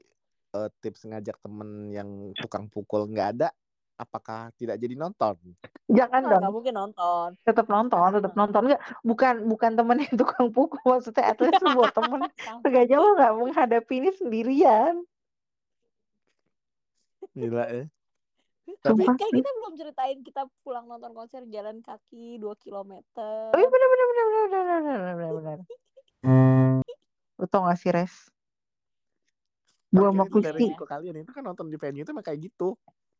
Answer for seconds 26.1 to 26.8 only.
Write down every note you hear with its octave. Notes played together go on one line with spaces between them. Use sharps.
C3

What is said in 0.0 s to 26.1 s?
eh, tips ngajak temen yang tukang pukul nggak ada, apakah tidak jadi nonton? jangan Nggak, dong. nggak mungkin nonton. Tetap nonton tetap nonton. Nggak bukan bukan temen yang tukang pukul. Maksudnya at least lu buat temen. Sengaja lo nggak menghadapi ini sendirian. Gila ya. Tapi Sumpah Kayak kita belum ceritain Kita pulang nonton konser Jalan kaki 2 kilometer oh iya bener bener bener bener bener bener bener bener